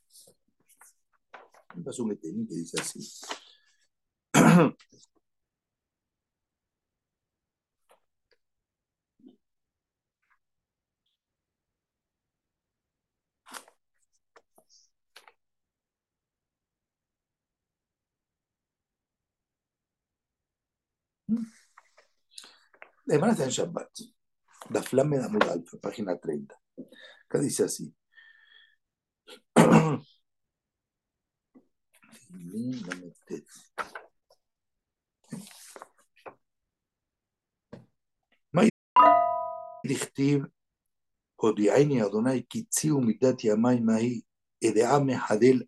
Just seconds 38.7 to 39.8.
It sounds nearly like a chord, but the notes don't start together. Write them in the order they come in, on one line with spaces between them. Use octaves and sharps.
B5 D#6 E5 F5